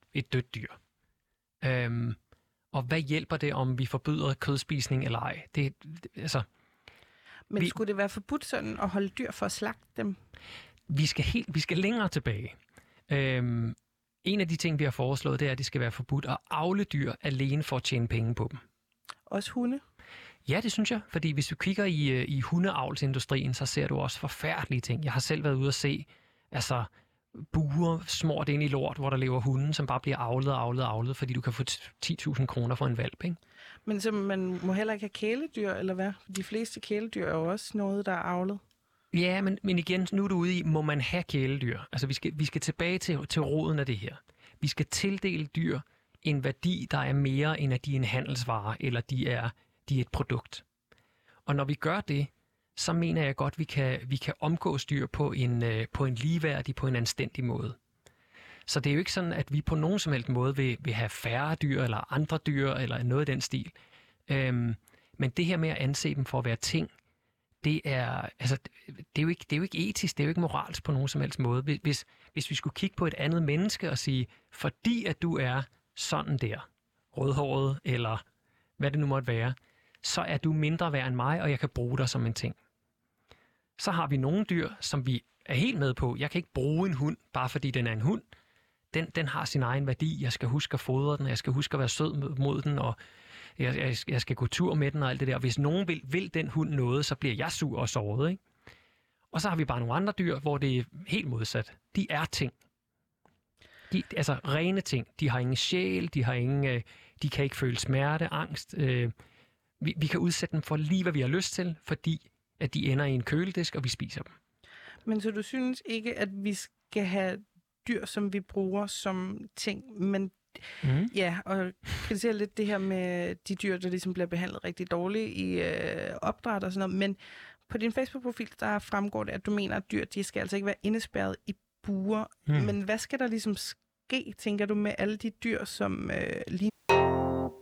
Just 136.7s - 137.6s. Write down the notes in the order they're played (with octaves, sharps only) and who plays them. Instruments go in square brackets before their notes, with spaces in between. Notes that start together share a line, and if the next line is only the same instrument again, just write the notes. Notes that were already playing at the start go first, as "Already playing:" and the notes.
[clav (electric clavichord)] F2 C3 [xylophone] G4 [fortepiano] A#5